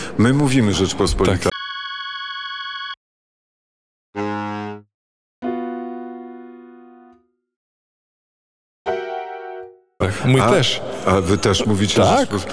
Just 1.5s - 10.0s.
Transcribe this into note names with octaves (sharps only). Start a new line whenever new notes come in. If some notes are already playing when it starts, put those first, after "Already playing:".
C#6 F#6 G#6
G#2
B3 F4 F#4
F#4 G4 A#4 E5 F#5 G5